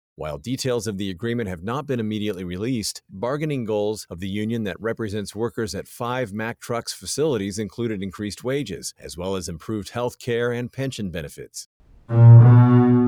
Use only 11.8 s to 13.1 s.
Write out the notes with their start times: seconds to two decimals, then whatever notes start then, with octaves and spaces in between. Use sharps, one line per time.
12.09 A#2
12.41 B2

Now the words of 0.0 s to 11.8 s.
While details of the agreement have not been immediately released, bargaining goals of the union that represents workers at five Mack Trucks facilities included increased wages, as well as improved health care and pension benefits.